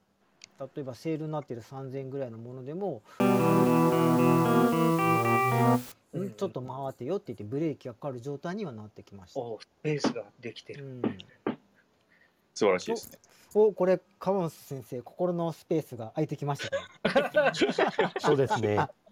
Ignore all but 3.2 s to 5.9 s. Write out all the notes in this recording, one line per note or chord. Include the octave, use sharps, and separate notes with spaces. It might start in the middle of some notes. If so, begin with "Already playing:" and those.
Already playing: B2 G3
E3
E3
E3
E3
A#3
E3
A#2 G4
G4
B2
A#3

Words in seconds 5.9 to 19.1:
うんちょっと回ってよって言ってブレーキがかかる状態にはなってきました。おスペースができてる。うん、素晴らしいですね。おこれ川本先生心のスペースが空いてきましたかそうですね。